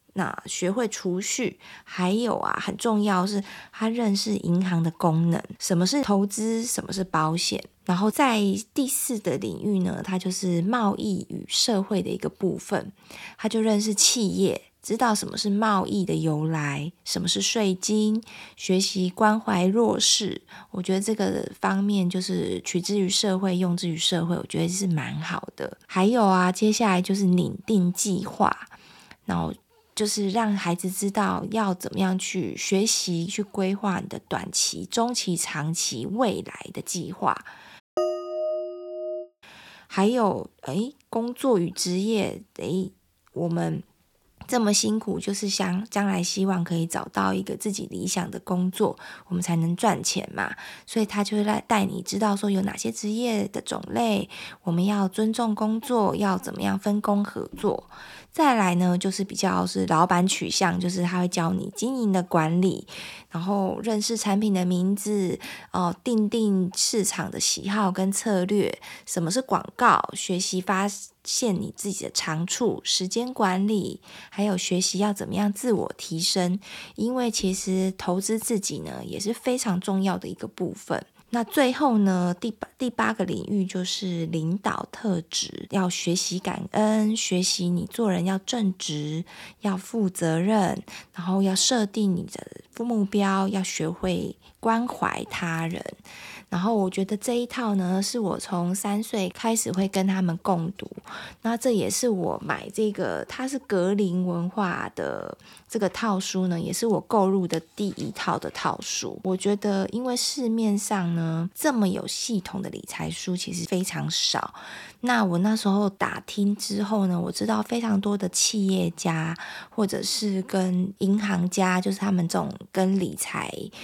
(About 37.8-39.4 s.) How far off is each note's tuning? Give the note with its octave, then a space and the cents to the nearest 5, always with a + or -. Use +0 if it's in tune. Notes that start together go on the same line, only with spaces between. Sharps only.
F4 +30 D#5 -5